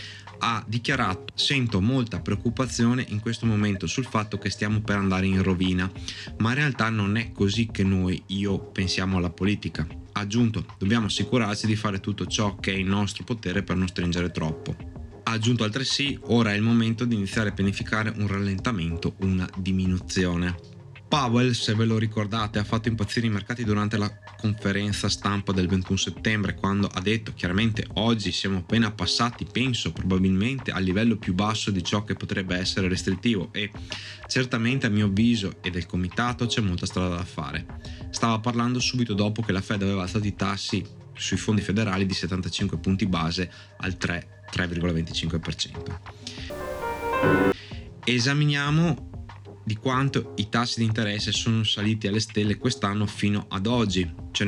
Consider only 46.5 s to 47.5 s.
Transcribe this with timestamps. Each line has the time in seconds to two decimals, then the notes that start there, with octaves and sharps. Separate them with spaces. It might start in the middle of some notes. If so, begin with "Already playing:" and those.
Already playing: D2 D3 F#3 D5
46.61 C5
46.82 A#4
47.01 A#4
47.13 C5
47.22 F#2 D3 G3 B4